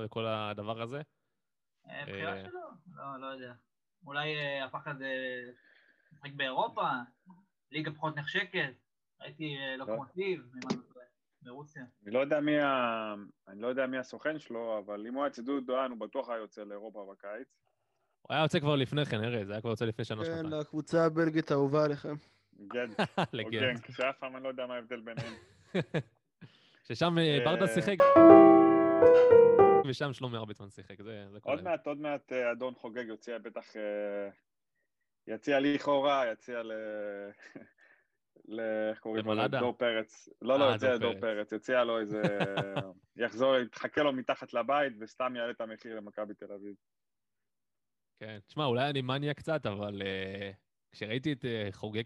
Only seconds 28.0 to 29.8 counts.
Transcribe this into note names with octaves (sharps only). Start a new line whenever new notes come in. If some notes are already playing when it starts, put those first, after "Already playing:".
Already playing: C#5
E4
G4
B4
A#4
G4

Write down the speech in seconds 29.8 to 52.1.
ושם שלומי ארביטמן שיחק, זה כל עוד. מעט, עוד מעט אה, אדון חוגג יוציא בטח, אה, יציע לכאורה, יציע ל... ל... איך קוראים לו? דור פרץ. לא, לא, אה, יציע דור לדור פרץ. יציע לו איזה... יחזור, יתחכה לו מתחת לבית וסתם יעלה את המחיר למכבי תל אביב. כן, תשמע, אולי אני מניה קצת, אבל אה, כשראיתי את אה, חוגג